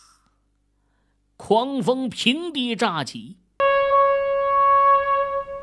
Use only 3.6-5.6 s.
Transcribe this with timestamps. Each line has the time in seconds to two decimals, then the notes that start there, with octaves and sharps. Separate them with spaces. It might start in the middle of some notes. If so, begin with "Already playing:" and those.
Already playing: C#5
3.92 C#5